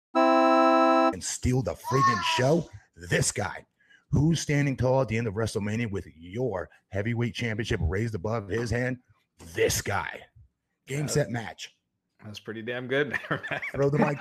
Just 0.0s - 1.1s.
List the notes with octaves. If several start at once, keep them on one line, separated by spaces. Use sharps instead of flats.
C4 E4 E6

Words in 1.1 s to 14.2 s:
and steal the friggin' show. This guy, who's standing tall at the end of WrestleMania with your heavyweight championship raised above his hand. This guy. Game, set, match. That's pretty damn good. Throw the mic